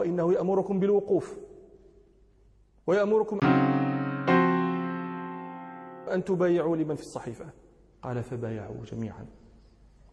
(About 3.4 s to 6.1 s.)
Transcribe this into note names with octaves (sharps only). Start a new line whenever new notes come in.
C#3 F#3 C4 D#4
F3 C4 F#4 C5